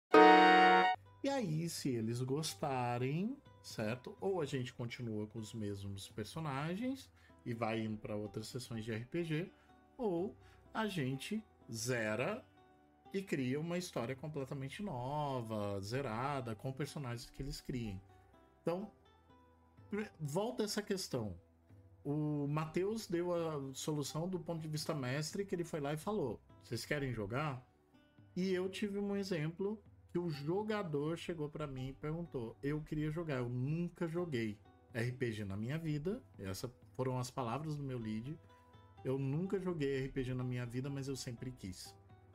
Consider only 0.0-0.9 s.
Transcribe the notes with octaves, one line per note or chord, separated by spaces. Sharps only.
F#3 D#4 F4 A4 A#4 F#5 A#5